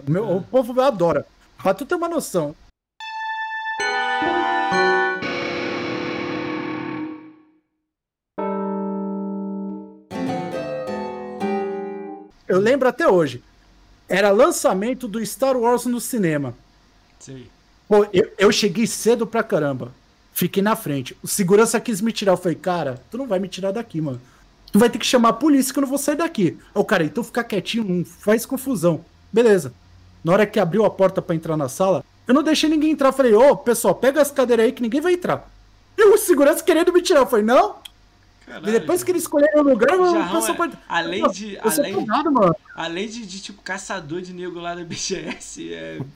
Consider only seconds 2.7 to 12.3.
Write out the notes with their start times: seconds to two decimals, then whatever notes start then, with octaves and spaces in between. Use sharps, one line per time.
3.00 A5
3.80 B3 G#4 B4 G5 F#6 C#7 F#7
4.22 D#4 F4
4.72 F#3 C#6 F#6 D7
5.23 C#4 D#4 F4 A4 B4 C#5
8.38 G3 D#4 A4
10.11 F3 F#3 G#3 A3 C4
10.26 D3 D#3 F3 F#5
10.52 D2 C5 D#5 E5
10.87 E2 G#3 F#4 A5
11.40 F#3 G#3 D#4 G4 G5